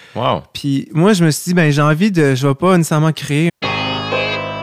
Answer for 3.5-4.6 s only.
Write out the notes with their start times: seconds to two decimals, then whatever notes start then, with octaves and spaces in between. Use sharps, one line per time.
3.63 G#1 C3 C4 G4 G#4 C#6
4.11 E4 B4 C5 D#5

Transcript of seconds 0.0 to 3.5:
Wow. Puis moi, je me suis dit, ben j'ai envie de, je vais pas nécessairement créer